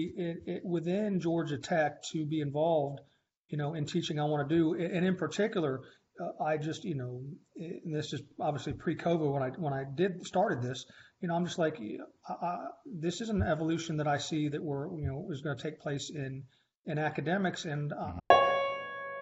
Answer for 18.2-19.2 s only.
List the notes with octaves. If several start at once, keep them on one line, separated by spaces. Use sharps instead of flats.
C#5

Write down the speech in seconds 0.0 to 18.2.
it, it, within Georgia Tech to be involved, you know, in teaching, I want to do, and in particular, uh, I just, you know, and this is obviously pre-COVID when I when I did started this, you know, I'm just like, I, I, this is an evolution that I see that we're, you know, is going to take place in in academics, and mm-hmm.